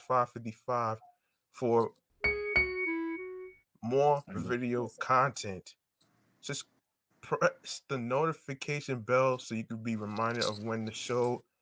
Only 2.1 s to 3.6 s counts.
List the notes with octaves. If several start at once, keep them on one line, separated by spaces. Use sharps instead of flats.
G#4 C#7
F#4 C#7
E4
F#4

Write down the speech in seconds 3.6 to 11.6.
more video content. Just press the notification bell so you can be reminded of when the show